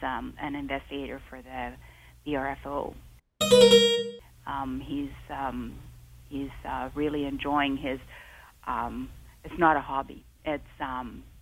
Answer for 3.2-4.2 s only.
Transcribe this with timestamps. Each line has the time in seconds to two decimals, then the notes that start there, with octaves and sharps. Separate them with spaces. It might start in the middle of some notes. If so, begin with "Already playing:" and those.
3.41 D#5
3.51 B4
3.61 A#4
3.71 A#4